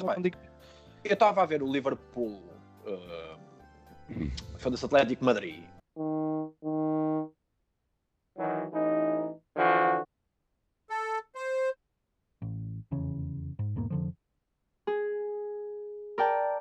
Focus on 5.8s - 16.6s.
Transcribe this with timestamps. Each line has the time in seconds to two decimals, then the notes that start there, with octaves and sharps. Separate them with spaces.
5.98 D#3
6.64 D#3
8.37 D#3 E3 F#3
8.73 A1 E3 D#4
9.57 D3 E3 F3 F#4
10.90 A4
11.35 C5
12.42 A1
12.91 F1 E2 C#3 C#4
13.59 G#2
13.76 E2 G#2 B2 A#3
13.90 F1 D3 F3
14.87 G#4
16.18 A#4 D5 G5 A5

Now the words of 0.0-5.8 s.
Quando que- eu estava a ver o Liverpool. Uh, Foda-se Atlético de Madrid.